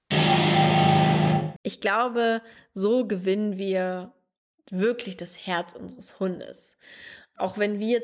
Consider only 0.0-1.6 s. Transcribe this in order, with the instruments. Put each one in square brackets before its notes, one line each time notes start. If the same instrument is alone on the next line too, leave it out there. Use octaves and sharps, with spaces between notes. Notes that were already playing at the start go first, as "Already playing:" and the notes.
[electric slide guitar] D#3 F#3 G#3 F4 F#4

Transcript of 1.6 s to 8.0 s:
Ich glaube, so gewinnen wir wirklich das Herz unseres Hundes. Auch wenn wir